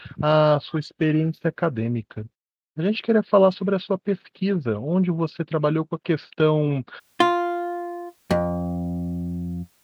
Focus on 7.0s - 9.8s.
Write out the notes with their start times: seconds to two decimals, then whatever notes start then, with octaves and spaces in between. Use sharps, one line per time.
7.20 F4
8.31 F2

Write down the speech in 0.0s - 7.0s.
a sua experiência acadêmica. A gente queria falar sobre a sua pesquisa, onde você trabalhou com a questão